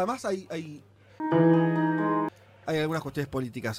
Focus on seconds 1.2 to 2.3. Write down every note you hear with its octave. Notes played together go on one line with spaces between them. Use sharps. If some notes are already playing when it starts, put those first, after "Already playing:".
Already playing: D#4
E3 G#4
G#4
D#4
G#3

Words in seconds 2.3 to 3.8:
hay algunas cuestiones políticas.